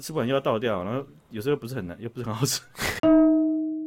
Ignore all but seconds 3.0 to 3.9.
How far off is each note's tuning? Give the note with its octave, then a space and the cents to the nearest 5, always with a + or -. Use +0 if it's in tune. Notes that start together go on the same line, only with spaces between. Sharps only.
D#4 +5 E5 -35